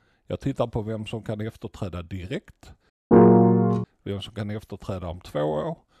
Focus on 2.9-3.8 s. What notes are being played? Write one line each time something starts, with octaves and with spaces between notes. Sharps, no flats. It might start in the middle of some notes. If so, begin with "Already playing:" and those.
A#2 F#3 A#3 F4 G#4